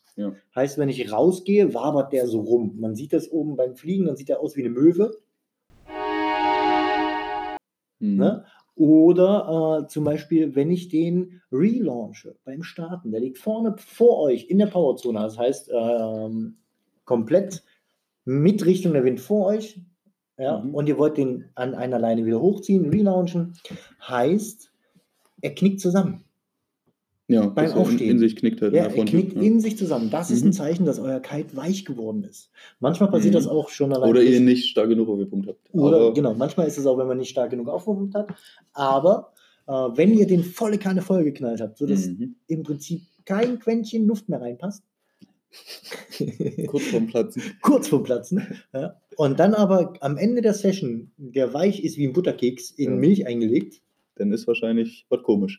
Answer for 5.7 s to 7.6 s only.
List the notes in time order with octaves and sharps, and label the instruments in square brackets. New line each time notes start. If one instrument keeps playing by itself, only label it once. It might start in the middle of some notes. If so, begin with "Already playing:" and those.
[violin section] D#4 F#4 G#4 F#5 G#5 A#5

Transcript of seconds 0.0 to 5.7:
Ja. Heißt, wenn ich rausgehe, wabert der so rum. Man sieht das oben beim Fliegen, dann sieht er aus wie eine Möwe.